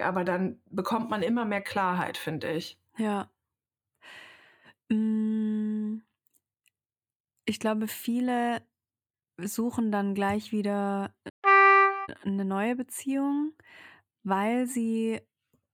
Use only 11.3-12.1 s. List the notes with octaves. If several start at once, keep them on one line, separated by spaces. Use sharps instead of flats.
G4